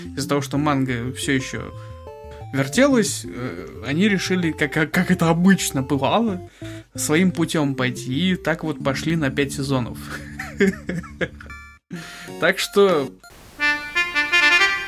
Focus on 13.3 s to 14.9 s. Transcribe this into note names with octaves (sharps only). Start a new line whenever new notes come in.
D4
F4
D4
F4
D4
F4
G4